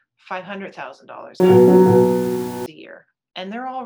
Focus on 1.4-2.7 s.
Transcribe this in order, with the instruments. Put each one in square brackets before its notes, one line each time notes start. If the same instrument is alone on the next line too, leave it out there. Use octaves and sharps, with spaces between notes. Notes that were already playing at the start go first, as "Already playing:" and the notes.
Already playing: [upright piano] F#3
B2
F#3
B2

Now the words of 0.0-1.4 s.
$500,000